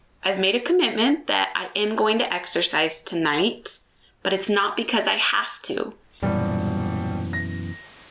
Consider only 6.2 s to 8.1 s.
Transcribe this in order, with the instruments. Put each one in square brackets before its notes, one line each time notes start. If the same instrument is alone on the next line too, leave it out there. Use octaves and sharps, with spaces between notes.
[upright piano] D#1 G3 [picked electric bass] F#2 B2 E3
[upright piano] A#6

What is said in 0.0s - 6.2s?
I've made a commitment that I am going to exercise tonight, but it's not because I have to.